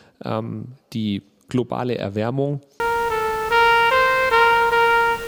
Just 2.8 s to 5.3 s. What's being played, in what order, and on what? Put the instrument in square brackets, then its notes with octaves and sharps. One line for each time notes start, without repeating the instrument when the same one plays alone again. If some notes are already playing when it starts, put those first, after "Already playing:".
Already playing: [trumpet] A#4
A4
A#4
C5
A#4
A#4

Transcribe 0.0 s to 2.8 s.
ähm, die globale Erwärmung